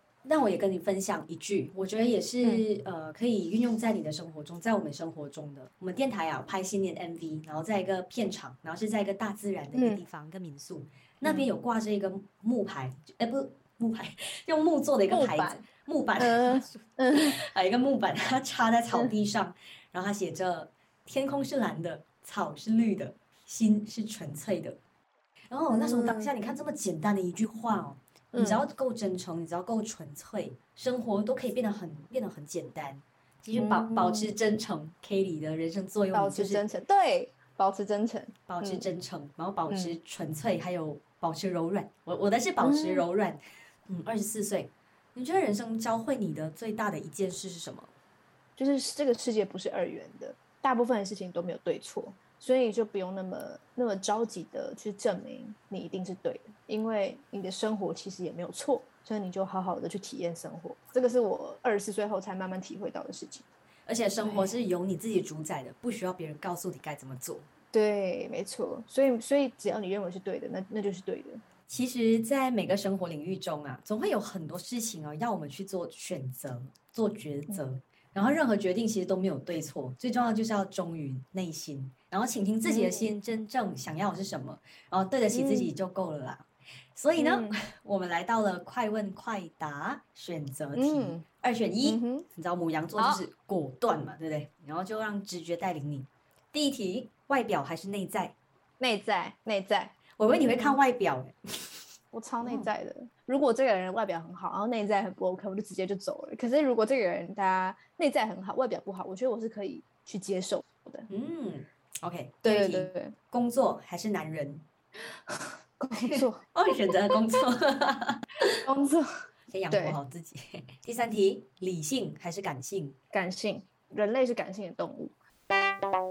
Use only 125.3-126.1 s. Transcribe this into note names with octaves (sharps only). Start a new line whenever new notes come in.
G3 G4
G3
F#3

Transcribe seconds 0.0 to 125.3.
那我也跟你分享一句，我觉得也是呃，可以运用在你的生活中，在我们生活中的。我们电台啊，拍新年 MV，然后在一个片场，然后是在一个大自然的一个地方，一个民宿，那边有挂着一个木牌，哎，不木牌，用木做的一个牌子，木板，嗯嗯，还 有一个木板，它插在草地上，然后它写着“天空是蓝的，草是绿的，心是纯粹的”。然后那时候当下，你看这么简单的一句话哦，你只要够真诚，你只要够纯粹，生活都可以变得很变得很简单。其实保保持真诚，Kitty 的人生作用保持真诚，对，保持真诚，保持真诚，然后保持纯粹，还有保持柔软。我我的是保持柔软。嗯，二十四岁，你觉得人生教会你的最大的一件事是什么？就是这个世界不是二元的，大部分的事情都没有对错。所以就不用那么那么着急的去证明你一定是对的，因为你的生活其实也没有错，所以你就好好的去体验生活。这个是我二十四岁后才慢慢体会到的事情。而且生活是由你自己主宰的，不需要别人告诉你该怎么做。对，没错。所以，所以只要你认为是对的，那那就是对的。其实，在每个生活领域中啊，总会有很多事情哦，要我们去做选择、做抉择。然后任何决定其实都没有对错，最重要就是要忠于内心，然后倾听自己的心，真正想要的是什么，然后对得起自己就够了啦。所以呢，我们来到了快问快答选择题，二选一。你知道母羊座就是果断嘛，对不对？然后就让直觉带领你。第一题，外表还是内在？内在，内在。我以为你会看外表。我超内在的，如果这个人外表很好，然后内在很不 OK，我就直接就走了。可是如果这个人他内在很好，外表不好，我觉得我是可以去接受的。嗯，OK，对对对，工作还是男人？工作，哦，选择工作，工作，先养活好自己。第三题，理性还是感性？感性，人类是感性的动物，